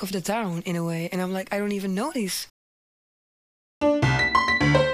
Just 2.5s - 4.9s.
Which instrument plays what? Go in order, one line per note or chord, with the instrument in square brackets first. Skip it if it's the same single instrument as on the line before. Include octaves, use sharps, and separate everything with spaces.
[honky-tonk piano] D4
C2
B6
C6
B6
D2
C5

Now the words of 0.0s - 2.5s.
of the town in a way, and I'm like, I don't even know these